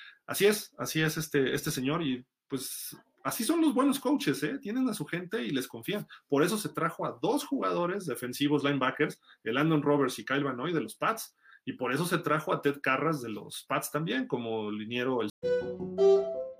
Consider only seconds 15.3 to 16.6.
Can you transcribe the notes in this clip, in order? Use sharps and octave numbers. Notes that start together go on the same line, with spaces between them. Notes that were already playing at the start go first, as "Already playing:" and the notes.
F#3 B4
F#3
F#3
G4 E5
E5
C5